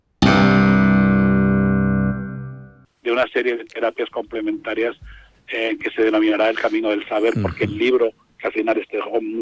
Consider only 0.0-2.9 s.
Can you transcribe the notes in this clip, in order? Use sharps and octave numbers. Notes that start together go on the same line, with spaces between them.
C2 G2